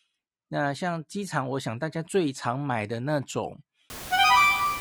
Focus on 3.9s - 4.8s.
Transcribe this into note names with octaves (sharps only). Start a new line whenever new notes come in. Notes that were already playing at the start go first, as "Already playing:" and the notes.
F#5
G5
D#6
B5
D6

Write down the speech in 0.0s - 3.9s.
那像机场，我想大家最常买的那种，